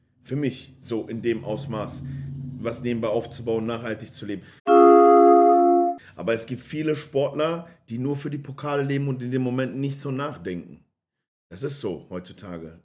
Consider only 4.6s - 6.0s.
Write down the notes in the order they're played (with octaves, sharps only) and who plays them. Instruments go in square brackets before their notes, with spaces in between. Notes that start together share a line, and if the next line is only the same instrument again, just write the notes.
[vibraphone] C#4 F4 E6 [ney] G#4 [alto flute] F5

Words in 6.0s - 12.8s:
Aber es gibt viele Sportler, die nur für die Pokale leben und in dem Moment nicht so nachdenken. Das ist so heutzutage.